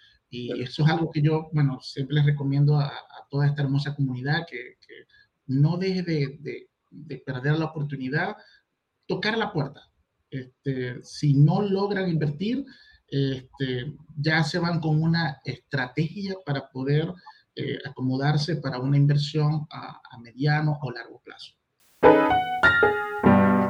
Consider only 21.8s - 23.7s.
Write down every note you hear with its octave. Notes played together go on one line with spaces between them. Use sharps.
C#4 D#4 G#4 A4 B4
F#5
F6 A6 A#6
G#4
G2 B2 G3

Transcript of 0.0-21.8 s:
Y eso es algo que yo, bueno, siempre les recomiendo a, a toda esta hermosa comunidad que, que no deje de, de, de, perder la oportunidad, tocar la puerta. Este, si no logran invertir, este, ya se van con una estrategia para poder eh, acomodarse para una inversión a, mediano o largo plazo.